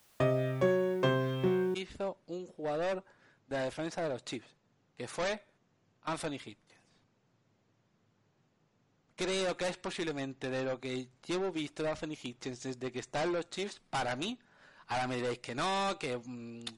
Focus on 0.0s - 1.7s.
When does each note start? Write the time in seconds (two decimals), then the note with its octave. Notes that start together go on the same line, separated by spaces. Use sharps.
0.20 C3 D#5
0.61 F#3 C#5
1.03 C3 C5
1.43 F#3